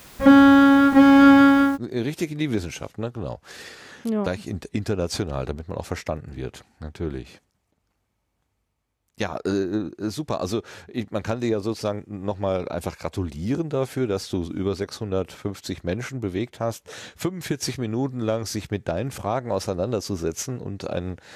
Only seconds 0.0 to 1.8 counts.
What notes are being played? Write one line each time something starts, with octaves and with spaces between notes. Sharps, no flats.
C#4
C#4